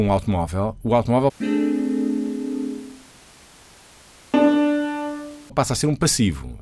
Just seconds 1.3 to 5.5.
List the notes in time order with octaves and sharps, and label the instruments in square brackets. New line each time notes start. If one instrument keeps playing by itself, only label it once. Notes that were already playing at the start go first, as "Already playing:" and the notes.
[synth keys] A3 C4 D4 G#4 A4
[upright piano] D4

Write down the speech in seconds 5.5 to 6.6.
passa a ser um passivo.